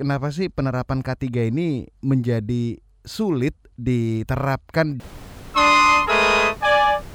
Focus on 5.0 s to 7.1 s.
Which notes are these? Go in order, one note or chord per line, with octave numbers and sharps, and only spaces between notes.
D4 C6 D#6
G#3 A3 G#4 A#4 B4 D#6
D5 G#5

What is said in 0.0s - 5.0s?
kenapa sih penerapan K3 ini menjadi sulit diterapkan